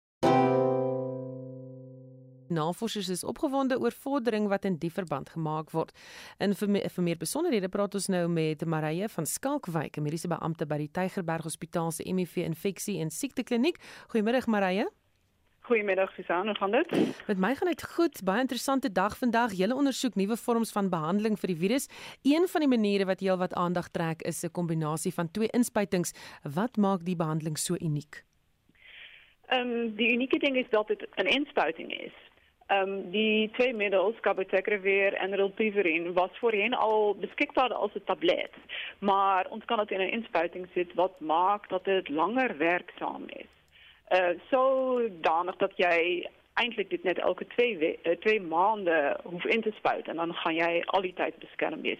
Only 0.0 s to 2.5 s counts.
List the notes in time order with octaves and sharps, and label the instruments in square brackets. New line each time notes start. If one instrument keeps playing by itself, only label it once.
[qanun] C3 B3 C4 G4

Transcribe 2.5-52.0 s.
Navorsers is opgewonde oor vordering wat in die verband gemaak word. In vir meer, vir meer besonderhede praat ons nou met Marije van Skalkwyk, mediese beampte by die Tygerberg Hospitaal se HIV infeksie en siektekliniek. Goeiemôre Marije. Goeiemiddag Susan, hoe gaan dit? Met my gaan dit goed. Baie interessante dag vandag. Julle ondersoek nuwe vorms van behandeling vir die virus. Een van die maniere wat heelwat aandag trek is 'n kombinasie van twee inspuitings. Wat maak die behandeling so uniek? Ehm um, die unieke ding is dat dit 'n inspuiting is. Ehm um, die twee middels, cabotegravir en rilpivirine, was voorheen al beskikbaar as 'n tablet. Maar ons kan dit in 'n inspuiting sit wat maak dat dit langer werksaam is. Uh sodanig dat jy eintlik dit net elke 2 uh, 2 maande hoef in te spuit en dan gaan jy al die tyd beskerm wees.